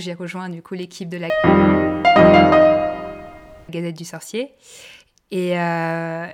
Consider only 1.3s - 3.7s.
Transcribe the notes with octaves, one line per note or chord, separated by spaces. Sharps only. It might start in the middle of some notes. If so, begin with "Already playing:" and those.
Already playing: D#5
F2 D#3 G3
F5
F2 D#3 G3 D#5
F5
D#5